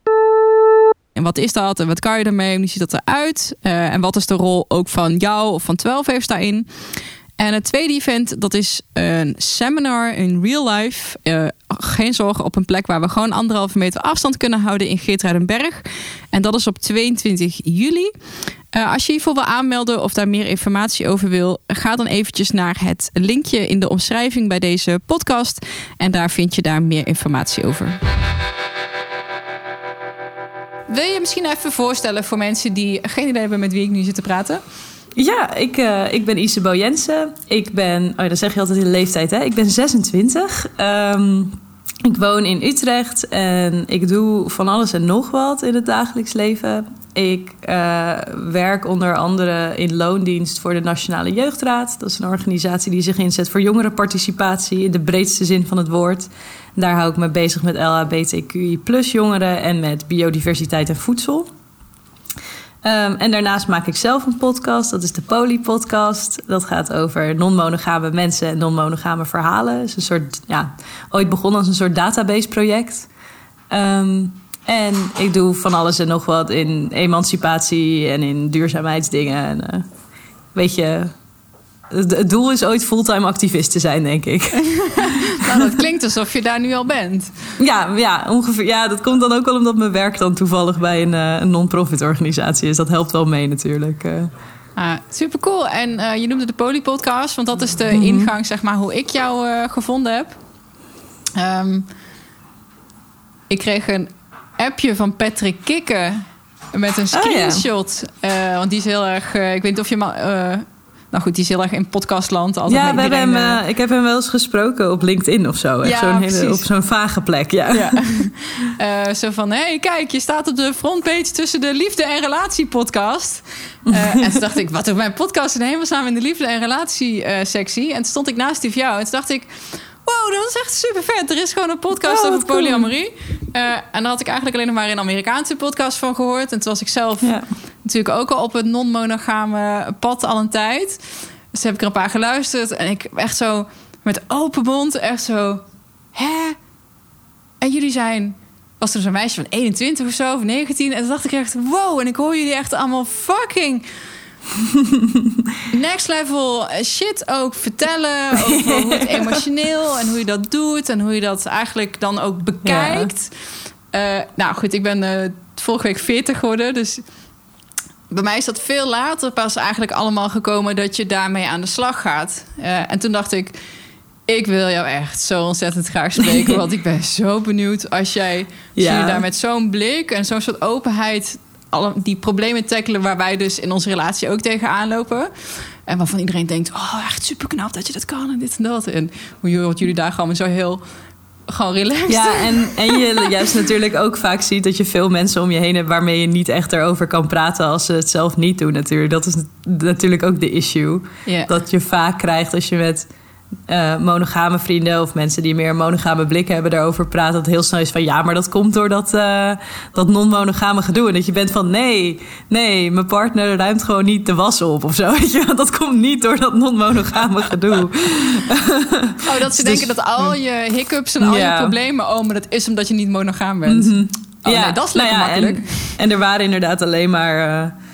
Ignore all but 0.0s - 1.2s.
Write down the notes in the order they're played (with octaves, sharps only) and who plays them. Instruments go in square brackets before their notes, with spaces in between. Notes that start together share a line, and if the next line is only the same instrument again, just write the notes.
[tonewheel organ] A4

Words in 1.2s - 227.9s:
En wat is dat en wat kan je ermee? Hoe ziet dat eruit? Uh, en wat is de rol ook van jou of van 12 heeft daarin? En het tweede event, dat is een seminar in real life. Uh, geen zorgen, op een plek waar we gewoon anderhalve meter afstand kunnen houden in Geertruidenberg. En dat is op 22 juli. Uh, als je hiervoor wil aanmelden of daar meer informatie over wil, ga dan eventjes naar het linkje in de omschrijving bij deze podcast. En daar vind je daar meer informatie over. Wil je misschien even voorstellen voor mensen die geen idee hebben met wie ik nu zit te praten? Ja, ik, uh, ik ben Isabel Jensen. Ik ben, oh ja, dat zeg je altijd in de leeftijd, hè? Ik ben 26. Um, ik woon in Utrecht en ik doe van alles en nog wat in het dagelijks leven. Ik uh, werk onder andere in loondienst voor de Nationale Jeugdraad. Dat is een organisatie die zich inzet voor jongerenparticipatie in de breedste zin van het woord. Daar hou ik me bezig met LHBTQI jongeren en met biodiversiteit en voedsel. Um, en daarnaast maak ik zelf een podcast. Dat is de Poly Podcast. Dat gaat over non-monogame mensen en non-monogame verhalen. Het is een soort, ja, ooit begonnen als een soort database project. Um, en ik doe van alles en nog wat in emancipatie en in duurzaamheidsdingen. En, uh, weet je, het doel is ooit fulltime activist te zijn, denk ik. nou, dat klinkt alsof je daar nu al bent. Ja, ja, ongeveer, ja, dat komt dan ook wel omdat mijn werk dan toevallig bij een, uh, een non-profit organisatie is. Dat helpt wel mee natuurlijk. Uh. Ah, super cool. En uh, je noemde de Polypodcast, want dat is de -hmm. ingang, zeg maar, hoe ik jou gevonden heb. Um, ik kreeg een appje van Patrick Kikken met een screenshot. Oh, ja. want die is heel erg. ik weet niet of je maar nou goed, die is heel erg in podcastland. Altijd ja, we hebben hem, uh, ik heb hem wel eens gesproken op LinkedIn of zo. Ja, zo'n hele, op zo'n vage plek, ja. ja. uh, zo van, hé, hey, kijk, je staat op de frontpage tussen de liefde- en relatie-podcast. Uh, en toen dacht ik, wat doet mijn podcast in hemelsnaam in de liefde- en relatie-sectie? en toen stond ik naast die van jou en toen dacht ik wow, dat is echt super vet. Er is gewoon een podcast oh, over polyamorie. Uh, en daar had ik eigenlijk alleen nog maar een Amerikaanse podcast van gehoord. En toen was ik zelf ja. natuurlijk ook al op het non-monogame pad al een tijd. Dus heb ik er een paar geluisterd. En ik echt zo met open mond, echt zo... Hè? En jullie zijn... Was er zo'n meisje van 21 of zo, of 19? En toen dacht ik echt, wow. En ik hoor jullie echt allemaal fucking next level shit ook vertellen over hoe het emotioneel en hoe je dat doet en hoe je dat eigenlijk dan ook bekijkt. Ja. Uh, nou goed, ik ben uh, vorige week 40 geworden, dus bij mij is dat veel later pas eigenlijk allemaal gekomen dat je daarmee aan de slag gaat. Uh, en toen dacht ik, ik wil jou echt zo ontzettend graag spreken, want ik ben zo benieuwd als jij ja. je daar met zo'n blik en zo'n soort openheid alle die problemen tackelen waar wij dus in onze relatie ook tegenaan lopen. En waarvan iedereen denkt, oh echt super knap dat je dat kan en dit en dat. En hoe wat jullie daar gewoon zo heel gewoon relaxed. Ja, en, en je juist natuurlijk ook vaak ziet dat je veel mensen om je heen hebt waarmee je niet echt erover kan praten als ze het zelf niet doen. Natuurlijk. Dat is natuurlijk ook de issue. Dat je vaak krijgt als je met eh, monogame vrienden of mensen die meer een monogame blik hebben daarover praten. Dat heel snel is van ja, maar dat komt door dat, eh, dat non-monogame gedoe. En dat je bent van nee, nee, mijn partner ruimt gewoon niet de was op of zo. Dat komt niet door dat non-monogame gedoe. Oh, dat ze Dus- denken dat al je hiccups en al Ja. je problemen... oh, maar dat is omdat je niet monogaam bent. Oh, nee, dat is lekker nou ja, makkelijk. En, en er waren inderdaad alleen maar, eh,